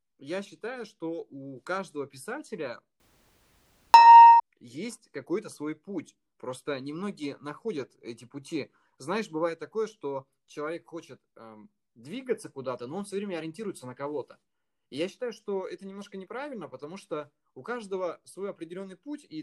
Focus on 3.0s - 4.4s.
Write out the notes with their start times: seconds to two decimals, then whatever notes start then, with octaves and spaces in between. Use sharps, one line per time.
3.94 A#5